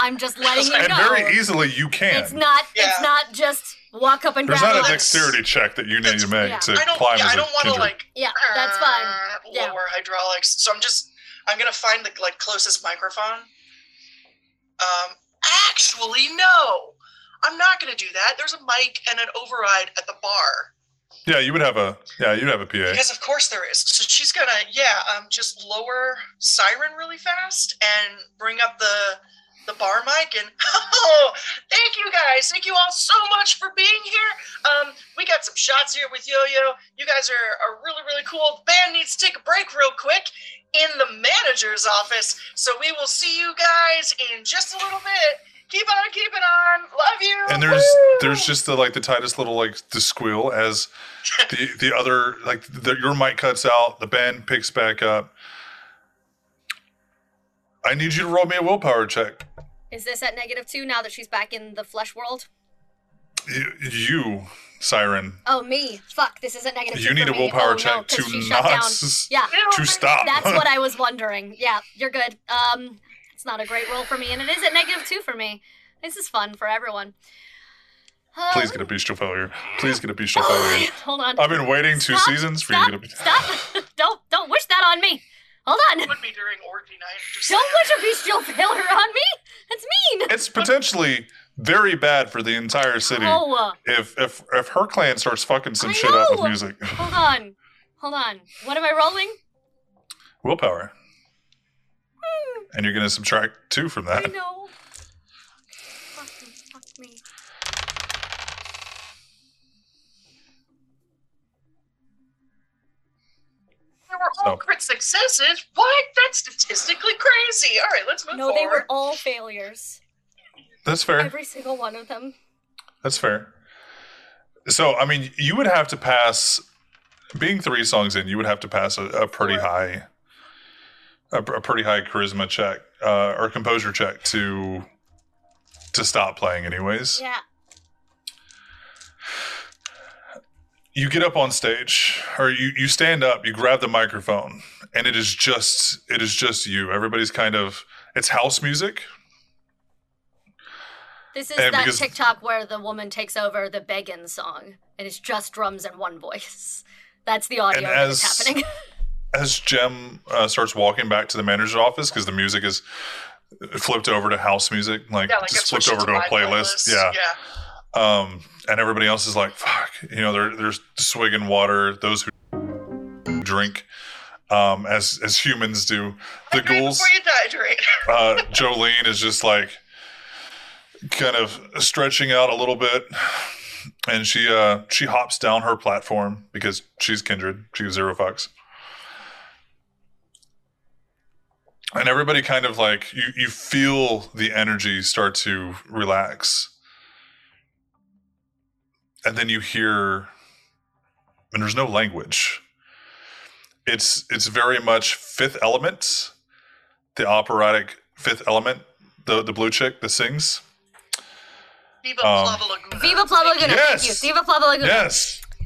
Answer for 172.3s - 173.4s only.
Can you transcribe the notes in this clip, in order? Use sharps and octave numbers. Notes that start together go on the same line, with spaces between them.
G1 D#4 F#4
C5
G3 C4
E2 A#2 F6 C7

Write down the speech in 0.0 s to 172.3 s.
I'm just letting you And know. very easily you can. It's not. Yeah. It's not just walk up and There's grab not a it. Dexterity check that you need to make Yeah. to I don't. climb Yeah, as I a don't want to like. Yeah, that's fine. uh, Yeah. Lower hydraulics. So I'm just. I'm gonna find the like closest microphone. Um. Actually, no. I'm not gonna do that. There's a mic and an override at the bar. Yeah, you would have a yeah, you'd have a PA. Because of course there is. So she's gonna, yeah, um, just lower siren really fast and bring up the the bar mic and oh, thank you guys, thank you all so much for being here. Um, we got some shots here with Yo-Yo. You guys are, are really really cool. Band needs to take a break real quick in the manager's office. So we will see you guys in just a little bit. Keep on keeping on. Love you. And there's Woo! there's just the like the tightest little like the squeal as the the other like the, your mic cuts out, the band picks back up. I need you to roll me a willpower check. Is this at negative two now that she's back in the flesh world? You, you Siren, Oh, me. Fuck. This is at negative two. you need for a me. willpower oh, no, check 'cause to not s- Yeah. to stop. That's what I was wondering. Yeah, you're good. Um, it's not a great roll for me, and it is at negative two for me. This is fun for everyone. Uh, Please get a bestial failure. Please get a bestial failure. Hold on. I've been waiting two Stop, seasons for Stop! you to get a Stop! don't don't wish that on me. Hold on. It would be during orgy night. Just Don't wish a bestial failure on me. That's mean. It's potentially very bad for the entire city Oh, if if if her clan starts fucking some I shit up with music. hold on. Hold on. What am I rolling? Willpower. Hmm. And you're gonna subtract two from that. I that. know. They all So- crit successes. What? That's statistically crazy. All right, let's move No, they were all failures. That's fair. Every single one of them. That's fair. So I mean, you would have to pass. Being three songs in, you would have to pass a, a pretty Four. high, a, a pretty high charisma check uh, or composure check to to stop playing. Anyways, Yeah. You get up on stage or you, you stand up you grab the microphone and it is just it is just you everybody's kind of it's house music This is And that because- TikTok where the woman takes over the Beggin song, and it's just drums and one voice. That's the audio that is happening. as jem uh, starts walking back to the manager's office because the music is flipped over to house music like, yeah, like just it's flipped over to a playlist playlist. yeah yeah. um and everybody else is like fuck you know they're, they're swigging water those who